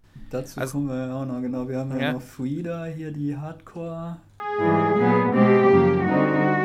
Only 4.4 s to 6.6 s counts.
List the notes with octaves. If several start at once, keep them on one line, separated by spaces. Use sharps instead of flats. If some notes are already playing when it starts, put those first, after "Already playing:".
Already playing: G#4
G#2 E3 G3
A#2 F#3 B3
B2 G#3 C4 G4
F#2 C#3 F3 A#3
D3 G3 C4 D#4 F#4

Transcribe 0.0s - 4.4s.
Dazu also, kommen wir ja auch noch, genau. Wir haben ja, ja noch Frieda hier, die Hardcore